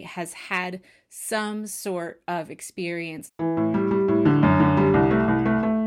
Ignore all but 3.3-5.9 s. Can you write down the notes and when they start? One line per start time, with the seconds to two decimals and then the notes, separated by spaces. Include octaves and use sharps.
3.39 E3
3.57 A2
3.74 G3
3.91 G3
4.08 A2
4.25 D3
4.43 F#2
4.60 D3
4.77 G3
4.94 C2
5.11 A3
5.28 C2
5.46 A3
5.63 A3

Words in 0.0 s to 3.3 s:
has had some sort of experience